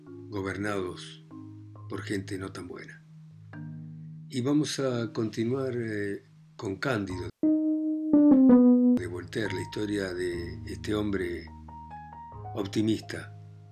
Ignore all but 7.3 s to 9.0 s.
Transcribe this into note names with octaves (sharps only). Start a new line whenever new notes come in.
D#4
D4
C4
B3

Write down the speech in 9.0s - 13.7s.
de Voltaire, la historia de este hombre optimista,